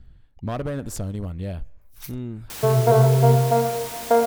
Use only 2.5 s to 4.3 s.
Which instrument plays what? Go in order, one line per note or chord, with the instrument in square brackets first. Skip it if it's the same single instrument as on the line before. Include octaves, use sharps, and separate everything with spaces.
[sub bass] C3 [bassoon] A3
[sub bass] B2
[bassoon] A#3
[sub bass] C3 [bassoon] A3
[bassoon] A#3
A#3
A#3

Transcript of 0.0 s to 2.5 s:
might have been at the Sony one. Yeah. Hmm.